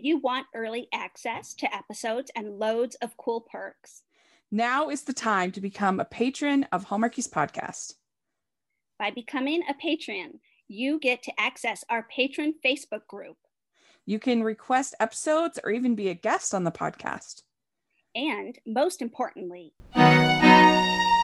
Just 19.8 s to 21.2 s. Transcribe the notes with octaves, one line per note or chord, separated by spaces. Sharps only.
D#3 F#3 B3 D#4 F#5
F#3 B3 D#4 A#5